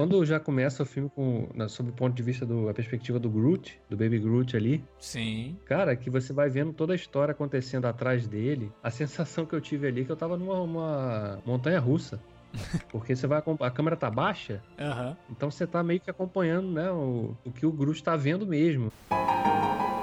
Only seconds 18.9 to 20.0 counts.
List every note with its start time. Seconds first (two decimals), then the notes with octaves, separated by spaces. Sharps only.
19.11 A#1 G#5 B5
19.28 G5 A#5
19.45 G#2 D#3 A#3 G5 A#5
19.62 G5 A#5
19.79 G#5 B5